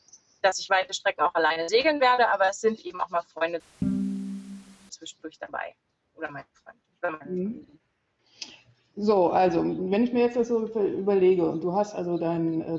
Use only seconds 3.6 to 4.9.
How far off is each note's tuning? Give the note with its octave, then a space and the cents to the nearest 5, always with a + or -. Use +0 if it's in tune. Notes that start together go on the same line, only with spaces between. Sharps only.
G3 +0 C4 -30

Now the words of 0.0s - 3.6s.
dass ich weite Strecken auch alleine segeln werde, aber es sind eben auch mal Freunde